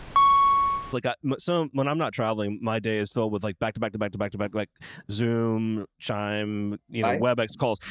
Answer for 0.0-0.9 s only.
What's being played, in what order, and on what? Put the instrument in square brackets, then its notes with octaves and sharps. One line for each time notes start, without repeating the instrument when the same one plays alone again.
[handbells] C#6